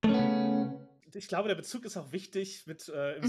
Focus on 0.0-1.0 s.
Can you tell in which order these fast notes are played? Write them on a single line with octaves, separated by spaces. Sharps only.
A3 C#4 B3 C#3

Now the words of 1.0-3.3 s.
Ich glaube, der Bezug ist auch wichtig mit äh, im mhm.